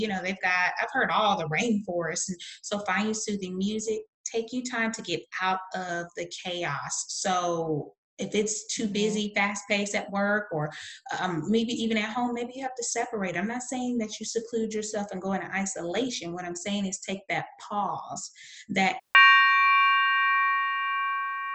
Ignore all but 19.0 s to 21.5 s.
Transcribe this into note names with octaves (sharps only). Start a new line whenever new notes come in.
C#6 G6 A#6 D7 F7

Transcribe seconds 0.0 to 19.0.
you know, they've got, I've heard all the rainforest. And so find you soothing music. Take you time to get out of the chaos. So if it's too busy, fast paced at work, or um, maybe even at home, maybe you have to separate. I'm not saying that you seclude yourself and go into isolation. What I'm saying is take that pause, that